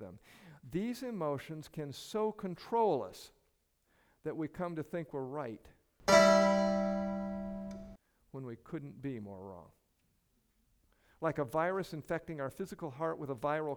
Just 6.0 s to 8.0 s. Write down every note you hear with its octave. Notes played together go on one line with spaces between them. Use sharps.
G3 E4